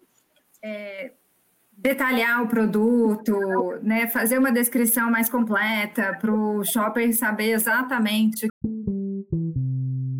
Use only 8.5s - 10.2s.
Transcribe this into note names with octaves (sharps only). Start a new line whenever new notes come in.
A3
G3
E3
C3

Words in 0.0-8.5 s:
é, detalhar o produto, né, fazer uma descrição mais completa para o shopper saber exatamente o